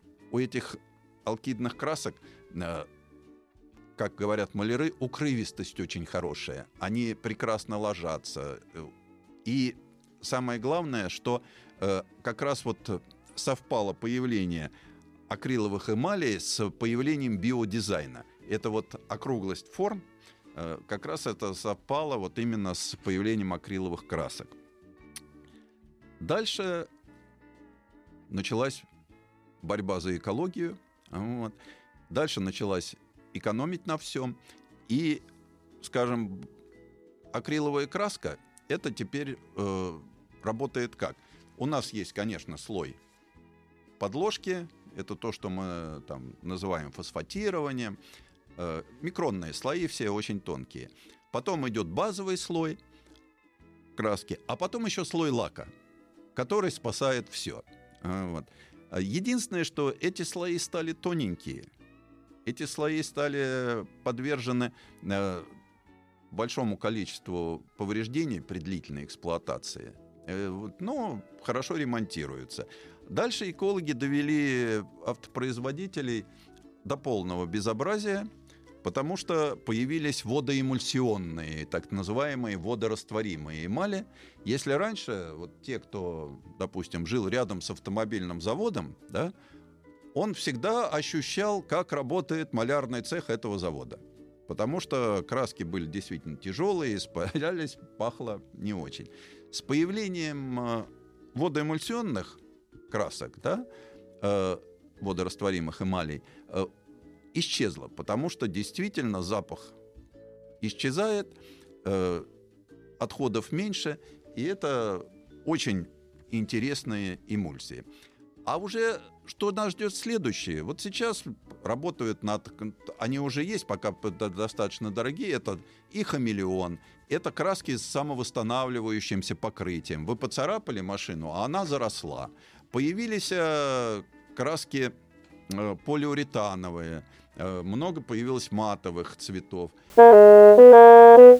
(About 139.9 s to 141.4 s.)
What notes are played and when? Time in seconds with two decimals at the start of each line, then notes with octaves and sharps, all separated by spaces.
139.98 A#3
140.12 G#3
140.58 B3
140.73 A#3
141.17 B3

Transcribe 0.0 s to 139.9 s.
у этих алкидных красок, э, как говорят маляры, укрывистость очень хорошая. Они прекрасно ложатся. И самое главное, что э, как раз вот совпало появление акриловых эмалей с появлением биодизайна. Это вот округлость форм, как раз это совпало вот именно с появлением акриловых красок. Дальше началась борьба за экологию. Вот. Дальше началась экономить на всем. И, скажем, акриловая краска, это теперь э, работает как? У нас есть, конечно, слой подложки, это то, что мы там называем фосфатированием. Э, микронные слои все очень тонкие. Потом идет базовый слой краски, а потом еще слой лака, который спасает все. Вот. А единственное, что эти слои стали тоненькие. Эти слои стали подвержены э, большому количеству повреждений при длительной эксплуатации. Э, но ну, хорошо ремонтируются. Дальше экологи довели автопроизводителей до полного безобразия, потому что появились водоэмульсионные, так называемые водорастворимые эмали. Если раньше вот те, кто, допустим, жил рядом с автомобильным заводом, да, он всегда ощущал, как работает малярный цех этого завода. Потому что краски были действительно тяжелые, испарялись, пахло не очень. С появлением э, водоэмульсионных красок, да, э, водорастворимых эмалей, э, исчезла, потому что действительно запах исчезает, э, отходов меньше, и это очень интересные эмульсии. А уже что нас ждет следующее? Вот сейчас работают над... Они уже есть, пока достаточно дорогие. Это и хамелеон, это краски с самовосстанавливающимся покрытием. Вы поцарапали машину, а она заросла. Появились э, краски э, полиуретановые, много появилось матовых цветов.